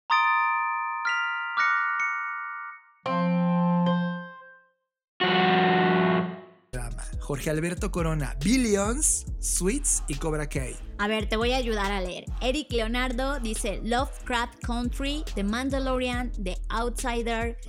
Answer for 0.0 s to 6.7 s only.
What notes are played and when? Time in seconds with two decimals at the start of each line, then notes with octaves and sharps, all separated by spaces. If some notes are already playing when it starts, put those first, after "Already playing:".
0.10 A#5 C6 D#6 A6 D7
1.05 F6 B6 F7
1.57 D6 F6 F#6 A#6 C#7
2.00 C#7
3.06 F3 C4
3.86 C5
5.21 G2 F3 F#4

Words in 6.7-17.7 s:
Dama. Jorge Alberto Corona, Billions, Sweets y Cobra Kai. A ver, te voy a ayudar a leer. Eric Leonardo dice Lovecraft Country, The Mandalorian, The Outsider.